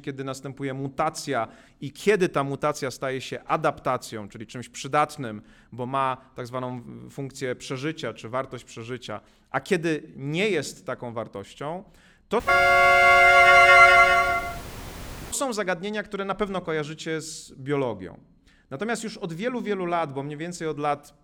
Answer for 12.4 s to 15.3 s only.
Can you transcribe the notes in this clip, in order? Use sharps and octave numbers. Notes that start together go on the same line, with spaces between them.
F#4 C#5 F5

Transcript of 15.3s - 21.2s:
są zagadnienia, które na pewno kojarzycie z biologią. Natomiast już od wielu, wielu lat, bo mniej więcej od lat